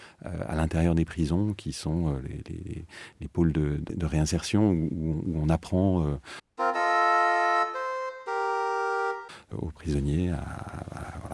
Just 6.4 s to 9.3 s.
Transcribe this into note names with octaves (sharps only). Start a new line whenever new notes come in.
C4 F4 A#4
F4 A4 D#5 E6
C5
G4 A#4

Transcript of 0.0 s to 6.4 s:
à l'intérieur des prisons, qui sont les, les- les pôles de, réinsertion où, on apprend